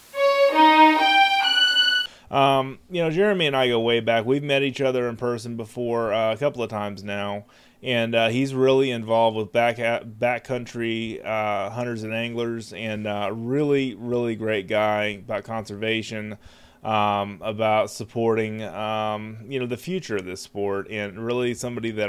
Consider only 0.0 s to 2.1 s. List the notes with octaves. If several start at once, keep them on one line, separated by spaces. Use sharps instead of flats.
C#5
D#4
G5
F#6